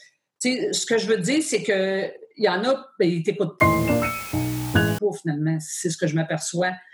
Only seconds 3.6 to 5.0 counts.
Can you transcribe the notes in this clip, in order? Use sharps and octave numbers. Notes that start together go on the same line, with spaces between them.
D#1 A2 E3 D#5 C6 C7
A#2 A#3 D4 E7
E6 C#7 D#7
B1
A1 E3 G#3 F#6 G#6 F7